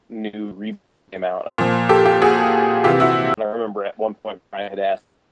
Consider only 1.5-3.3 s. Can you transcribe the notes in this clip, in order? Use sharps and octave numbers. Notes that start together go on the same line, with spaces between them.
A#2 F3
G4 A4
F4 G4
F#4 G#4
C3 E3 F4 G4
E4 F#4